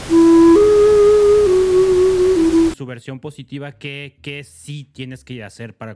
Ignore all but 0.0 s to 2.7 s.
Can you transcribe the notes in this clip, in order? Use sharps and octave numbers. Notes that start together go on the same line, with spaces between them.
E4
G#4
F#4
E4
E4